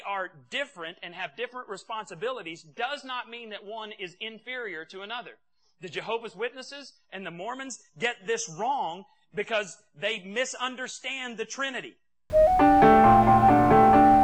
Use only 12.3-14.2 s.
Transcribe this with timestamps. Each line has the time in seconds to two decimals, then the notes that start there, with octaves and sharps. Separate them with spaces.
12.33 D#5
12.47 F#5
12.59 D4 G5
12.82 A3
13.04 A#2
13.26 A#2 G5
13.41 G5
13.48 D4 F#5
13.71 A3 G5
13.93 D4